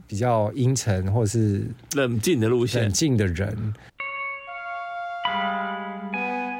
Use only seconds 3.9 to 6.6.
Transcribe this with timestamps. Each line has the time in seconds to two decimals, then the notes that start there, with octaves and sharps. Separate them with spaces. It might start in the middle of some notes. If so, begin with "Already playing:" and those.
4.00 C#5
4.49 F5
5.25 G3 G#3 B5
6.14 B3 G#5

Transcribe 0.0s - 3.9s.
比较阴沉或者是冷静的路线，冷静的人。